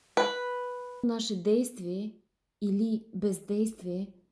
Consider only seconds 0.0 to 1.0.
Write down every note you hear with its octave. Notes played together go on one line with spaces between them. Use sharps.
B4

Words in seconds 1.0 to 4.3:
наше действие или бездействие